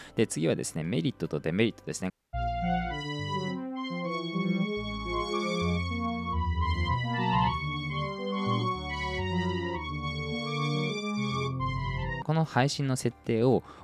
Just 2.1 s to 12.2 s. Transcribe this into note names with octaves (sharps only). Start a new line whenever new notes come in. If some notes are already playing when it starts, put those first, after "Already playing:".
A#1 F5
A#1
F3 F#5
A#1
D3 B5
D3
G2
F#3
C4
C4
C4 C6
F3
E3 C#6
E3
G3
G3
G#3
A1
G#3
F3
C6
G#3 C#6
G#3 D6
G#3 D6
F2
F2 C#6
A#3
A#3
F2
D#2 B5
D#2 B5
D#2 C6
F3 C6
B2 B5
A#3
A5
F#3 A#5
C#2 C6
D#2 C#6
D3
D#2 C#6
G3 C6
G3
B3
D4 C#6
A#2 C6
C#6
F#3
D2
F#3 B5
F#3
F#2 A#5
F3 B5
F#2
F3
D#2 C#6
D3
D3 C#6
D3
A#3 C#6
D3 D6
D6
D3 C#6
F#3
G#3 D6
G#3
C3 C#6
F2 D6
C3
G1 C6
G1 B5
C3
A5
E3 A#5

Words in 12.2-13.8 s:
この配信の設定を